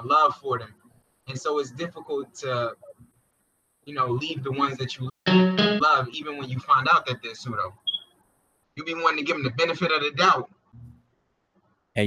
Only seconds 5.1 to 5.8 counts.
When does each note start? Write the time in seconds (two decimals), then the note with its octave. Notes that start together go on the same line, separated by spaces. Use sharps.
5.27 F#3
5.59 G#3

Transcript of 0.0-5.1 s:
love for them. And so it's difficult to, you know, leave the ones that you